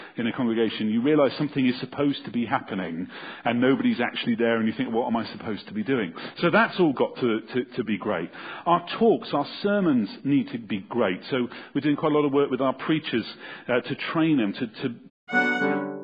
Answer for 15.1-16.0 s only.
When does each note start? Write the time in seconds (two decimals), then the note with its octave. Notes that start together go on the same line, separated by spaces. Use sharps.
15.29 D3 F#3 B3 D4 F#5
15.60 D3 G3 C#4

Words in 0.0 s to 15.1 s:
in a congregation, you realize something is supposed to be happening and nobody's actually there and you think, what am I supposed to be doing? So that's all got to, to, to be great. Our talks, our sermons need to be great. So we're doing quite a lot of work with our preachers uh, to train them, to, to